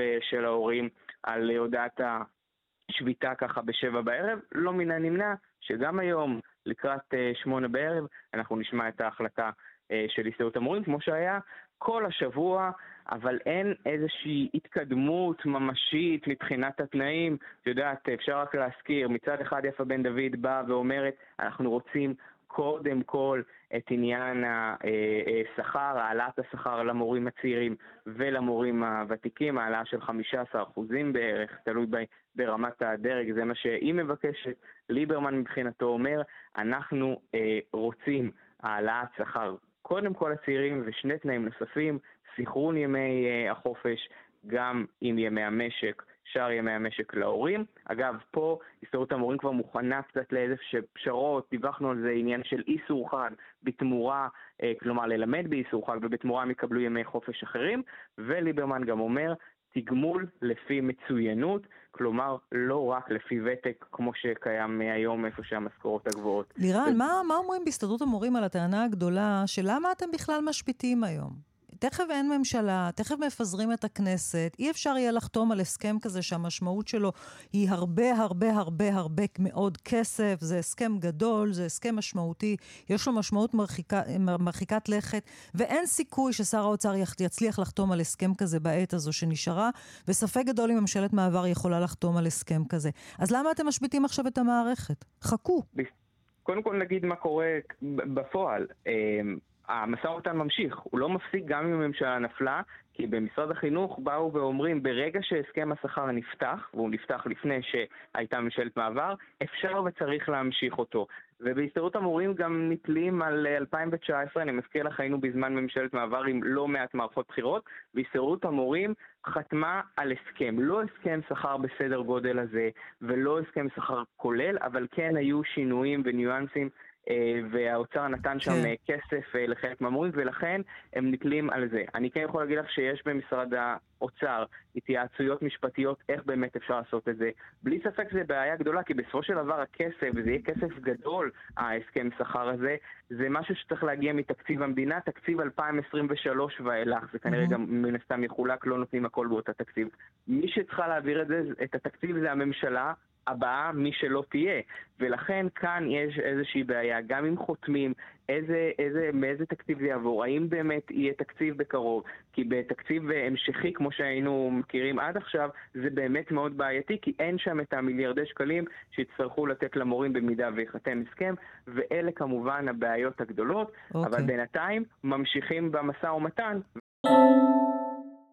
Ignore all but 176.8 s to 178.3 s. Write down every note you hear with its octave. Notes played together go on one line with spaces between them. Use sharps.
C4 C#4 E5 A5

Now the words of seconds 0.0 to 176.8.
של ההורים על הודעת השביתה ככה בשבע בערב. לא מן הנמנע שגם היום, לקראת שמונה בערב, אנחנו נשמע את ההחלטה של הסתדרות המורים, כמו שהיה כל השבוע, אבל אין איזושהי התקדמות ממשית מבחינת התנאים. את יודעת, אפשר רק להזכיר, מצד אחד יפה בן דוד באה ואומרת, אנחנו רוצים קודם כל את עניין השכר, העלאת השכר למורים הצעירים ולמורים הוותיקים, העלאה של 15% בערך, תלוי ברמת הדרג, זה מה שהיא מבקשת. ליברמן מבחינתו אומר, אנחנו אה, רוצים העלאת שכר קודם כל הצעירים ושני תנאים נוספים, סחרון ימי החופש גם עם ימי המשק, שאר ימי המשק להורים. אגב, פה הסתדרות המורים כבר מוכנה קצת לאיזה פשרות, דיווחנו על זה עניין של איסור חג בתמורה, uh, כלומר ללמד באיסור חג ובתמורה הם יקבלו ימי חופש אחרים, וליברמן גם אומר, תגמול לפי מצוינות, כלומר לא רק לפי ותק כמו שקיים היום איפה שהמשכורות הגבוהות. לירן, ו... מה, מה אומרים בהסתדרות המורים על הטענה הגדולה של למה אתם בכלל משביתים היום? תכף אין ממשלה, תכף מפזרים את הכנסת, אי אפשר יהיה לחתום על הסכם כזה שהמשמעות שלו היא הרבה הרבה הרבה הרבה מאוד כסף, זה הסכם גדול, זה הסכם משמעותי, יש לו משמעות מרחיקה, מרחיקת לכת, ואין סיכוי ששר האוצר יצליח לחתום על הסכם כזה בעת הזו שנשארה, וספק גדול אם ממשלת מעבר יכולה לחתום על הסכם כזה. אז למה אתם משביתים עכשיו את המערכת? חכו. קודם כל נגיד מה קורה בפועל. המשא ומתן ממשיך, הוא לא מפסיק גם אם הממשלה נפלה, כי במשרד החינוך באו ואומרים, ברגע שהסכם השכר נפתח, והוא נפתח לפני שהייתה ממשלת מעבר, אפשר וצריך להמשיך אותו. ובהסתדרות המורים גם נתלים על 2019, אני מזכיר לך, היינו בזמן ממשלת מעבר עם לא מעט מערכות בחירות, והסתדרות המורים חתמה על הסכם. לא הסכם שכר בסדר גודל הזה, ולא הסכם שכר כולל, אבל כן היו שינויים וניואנסים אה, והאוצר נתן שם כן. אה, כסף אה, לחלק מהמורים, ולכן הם נתלים על זה. אני כן יכול להגיד לך שיש במשרד האוצר התייעצויות משפטיות איך באמת אפשר לעשות את זה. בלי ספק זה בעיה גדולה, כי בסופו של דבר הכסף, וזה יהיה כסף גדול, ההסכם שכר הזה, זה משהו שצריך להגיע מתקציב המדינה, תקציב 2023 ואילך. זה כנראה mm-hmm. גם מן הסתם יחולק, לא נותנים הכל באותה תקציב. מי שצריכה להעביר את זה, את התקציב זה הממשלה, הבאה מי שלא תהיה. ולכן כאן יש איזושהי בעיה, גם אם חותמים, איזה, איזה, מאיזה תקציב זה יעבור, האם באמת יהיה תקציב בקרוב, כי בתקציב המשכי, כמו שהיינו מכירים עד עכשיו, זה באמת מאוד בעייתי, כי אין שם את המיליארדי שקלים שיצטרכו לתת למורים במידה ויחתם הסכם, ואלה כמובן הבעיות הגדולות, okay. אבל אוקיי. בינתיים ממשיכים במשא ומתן, כן.